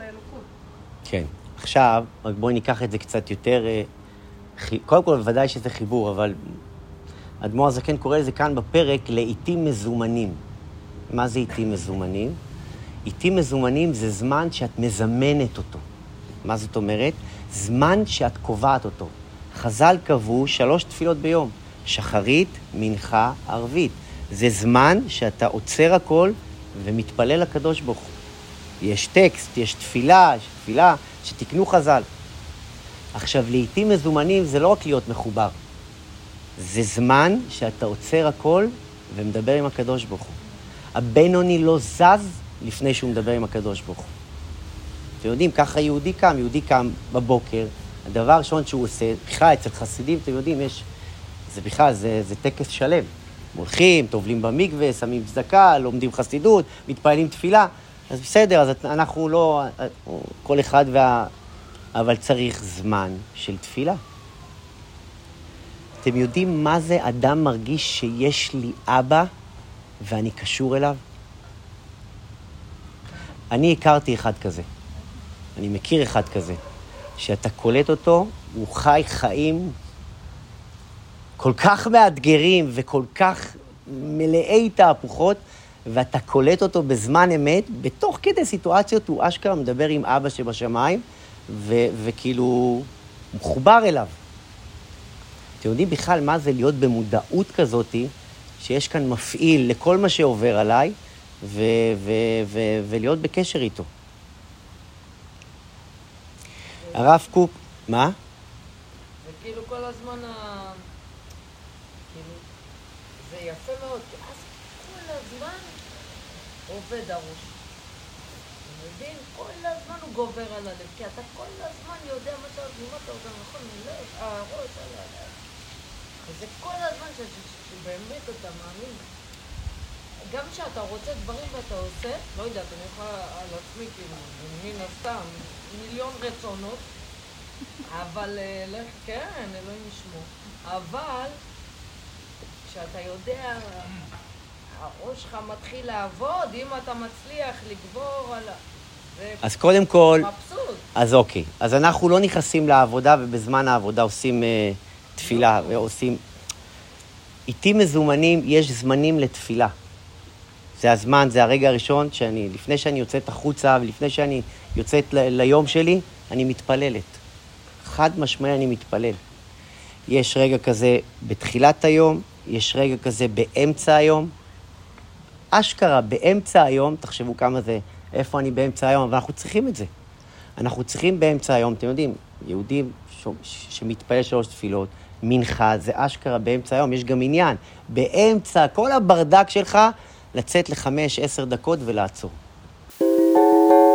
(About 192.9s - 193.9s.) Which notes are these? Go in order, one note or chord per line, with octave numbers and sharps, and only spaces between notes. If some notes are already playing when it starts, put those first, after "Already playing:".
E4 G4 C5
E4
G#4 C#5 F#5 A5
E4
G#4 C#5 F#5 A5